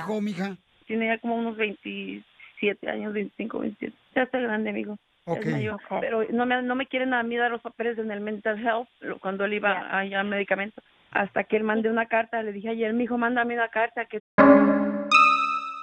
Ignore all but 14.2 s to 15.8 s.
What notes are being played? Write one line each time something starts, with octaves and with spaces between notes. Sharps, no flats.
G#3 C#4 D4
D#6 E6